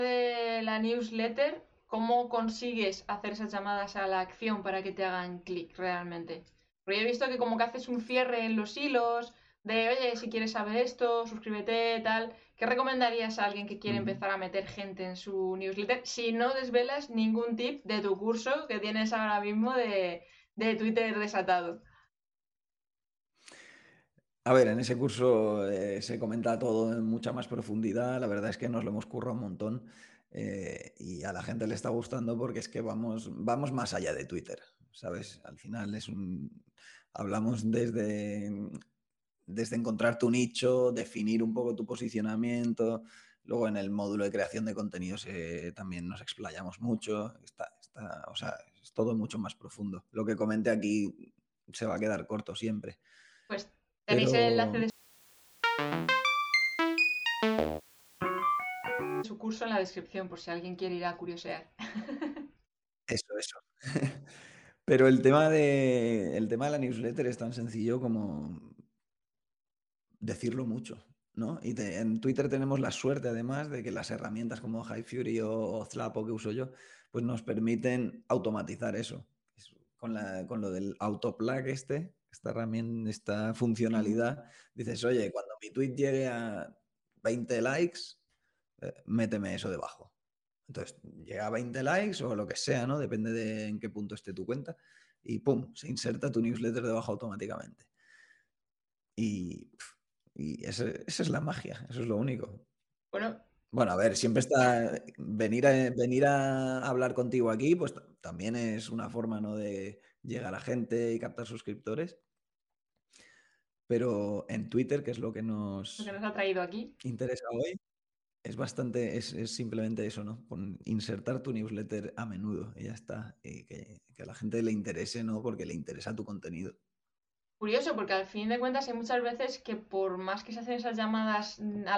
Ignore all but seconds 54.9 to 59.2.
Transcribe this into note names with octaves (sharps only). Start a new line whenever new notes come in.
A#4
D3
E2
C5
D6
C7
E4
D#7
A#5
A3
D#2
F#3 F4 C#5
C6 D6
F#5
B4 F#5 A#5
D3 F#4 G5 G#5